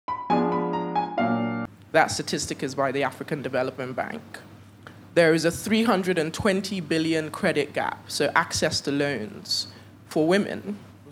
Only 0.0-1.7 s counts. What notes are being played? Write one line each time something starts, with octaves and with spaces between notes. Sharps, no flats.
B5
F3 G#3 B3 D4 G#5
B5
A#5
G#5
A#2 F#3 A#3 D4 F5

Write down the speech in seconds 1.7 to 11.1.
That statistic is by the African Development Bank. There is a 320 billion credit gap, so access to loans for women.